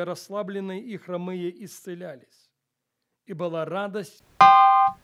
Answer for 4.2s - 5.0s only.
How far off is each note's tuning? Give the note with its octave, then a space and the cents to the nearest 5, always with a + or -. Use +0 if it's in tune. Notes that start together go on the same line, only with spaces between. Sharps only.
G5 +0 C6 -10 D#6 -45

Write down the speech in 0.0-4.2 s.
расслабленные и хромые исцелялись. И была радость